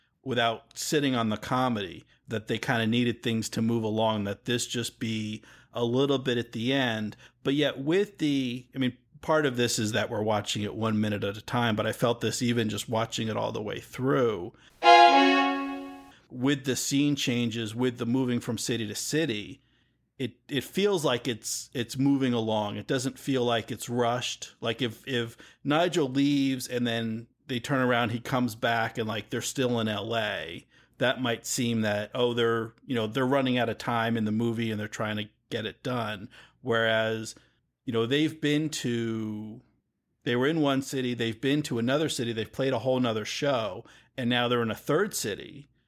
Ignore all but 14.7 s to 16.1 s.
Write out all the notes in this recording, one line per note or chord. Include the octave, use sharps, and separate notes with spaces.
F4 B4 F5 G#5
C#4 F#4 C#5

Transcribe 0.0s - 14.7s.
without sitting on the comedy that they kind of needed things to move along that this just be a little bit at the end but yet with the i mean part of this is that we're watching it one minute at a time but i felt this even just watching it all the way through